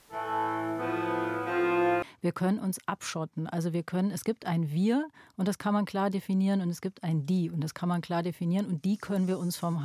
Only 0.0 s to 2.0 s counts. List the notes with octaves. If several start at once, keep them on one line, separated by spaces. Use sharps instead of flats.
A2 E3 A3 E4 A4
A2 F3 B3 E4
A2 F3 C4 F4